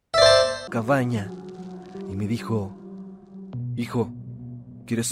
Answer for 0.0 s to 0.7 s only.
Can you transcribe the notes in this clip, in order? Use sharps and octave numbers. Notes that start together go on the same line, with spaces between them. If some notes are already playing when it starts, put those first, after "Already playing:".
C5 D5 E5 A5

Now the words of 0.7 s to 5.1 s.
cabaña y me dijo, Hijo, ¿quieres